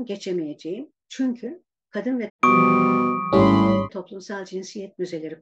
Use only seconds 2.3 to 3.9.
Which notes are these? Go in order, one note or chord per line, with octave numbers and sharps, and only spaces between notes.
B2 E3 F3 G3 C#6 D#6 D7
G#1 A2 G3 C#4 B5 C6